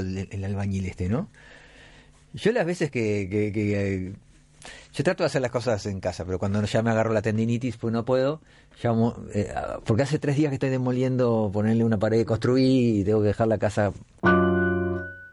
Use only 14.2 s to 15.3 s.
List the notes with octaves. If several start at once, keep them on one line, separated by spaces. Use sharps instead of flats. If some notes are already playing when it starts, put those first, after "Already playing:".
F#2 F4 D#5 D6 F#6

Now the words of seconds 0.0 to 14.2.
el, albañil este, ¿no? Yo las veces que, yo trato de hacer las cosas en casa, pero cuando ya me agarro la tendinitis, pues no puedo. Llamo, eh, a- porque hace tres días que estoy demoliendo, ponerle una pared, construí y tengo que dejar la casa